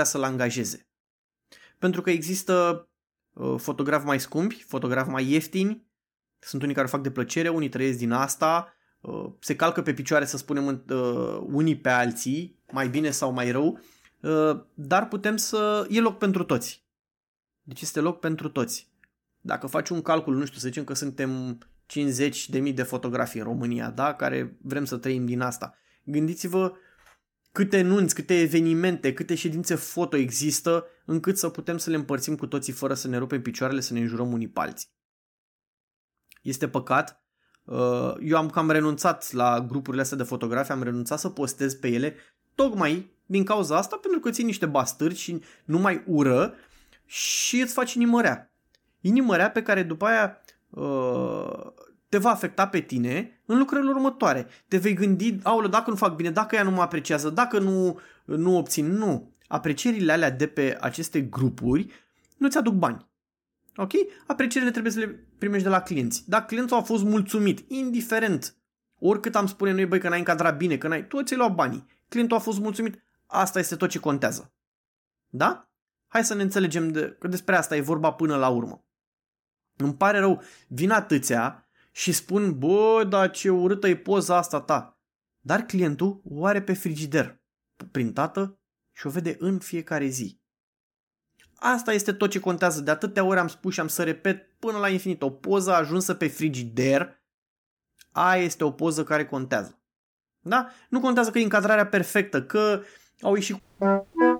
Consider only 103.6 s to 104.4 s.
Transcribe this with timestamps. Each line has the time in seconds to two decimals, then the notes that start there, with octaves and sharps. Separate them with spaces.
103.82 G3
104.18 B3 E4